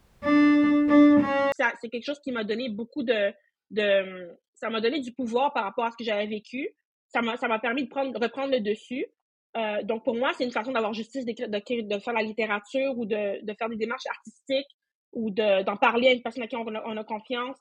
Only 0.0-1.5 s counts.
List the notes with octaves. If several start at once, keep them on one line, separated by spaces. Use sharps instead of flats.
D4
D4
C#4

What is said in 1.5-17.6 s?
ça, c'est quelque chose qui m'a donné beaucoup de, de, ça m'a donné du pouvoir par rapport à ce que j'avais vécu. Ça m'a, ça m'a permis de prendre, reprendre le dessus. Euh, donc pour moi, c'est une façon d'avoir justice, d'écrire- de faire la littérature ou de, de faire des démarches artistiques ou de, d'en parler à une personne à qui on a, on a confiance.